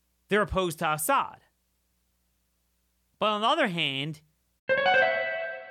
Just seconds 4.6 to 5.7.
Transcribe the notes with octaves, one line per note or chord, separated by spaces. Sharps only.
C5
C#5
F#5
C5
E5